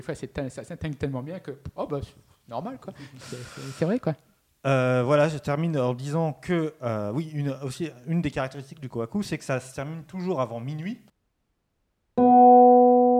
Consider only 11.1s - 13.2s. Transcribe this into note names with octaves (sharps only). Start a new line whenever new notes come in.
B3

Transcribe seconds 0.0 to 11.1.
fois ça s'intègre tellement bien que oh bah normal, quoi. C'est- vrai, quoi. Euh, voilà, je termine en disant que, euh, oui, une, aussi, une des caractéristiques du Kohaku, c'est que ça se termine toujours avant minuit.